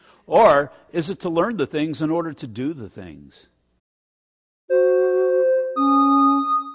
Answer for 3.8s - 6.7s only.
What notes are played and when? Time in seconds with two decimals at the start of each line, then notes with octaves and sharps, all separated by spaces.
4.70 F#4 C5
5.76 C#4 D#6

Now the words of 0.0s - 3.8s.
Or is it to learn the things in order to do the things?